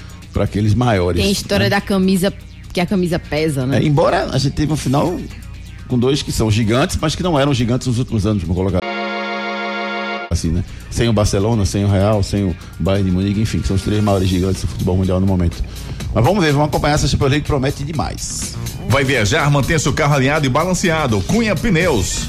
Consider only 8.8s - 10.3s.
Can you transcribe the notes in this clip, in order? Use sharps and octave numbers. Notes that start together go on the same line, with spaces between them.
G#3 F4 A#4 C#5 F5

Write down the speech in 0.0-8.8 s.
pra aqueles maiores. Tem a história né? da camisa, que a camisa pesa, né? É, embora a gente teve um final com dois que são gigantes, mas que não eram gigantes nos últimos anos, vamos colocar